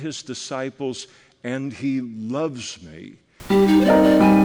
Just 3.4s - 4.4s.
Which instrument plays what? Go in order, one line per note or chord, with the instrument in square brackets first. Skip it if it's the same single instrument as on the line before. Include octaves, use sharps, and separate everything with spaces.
[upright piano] G3 [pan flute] G4
[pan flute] D#4
C5
[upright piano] C4 D#4 A#4 [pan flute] D5
[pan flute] D5
[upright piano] G3 [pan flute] G#5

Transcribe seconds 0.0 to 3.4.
his disciples and he loves me.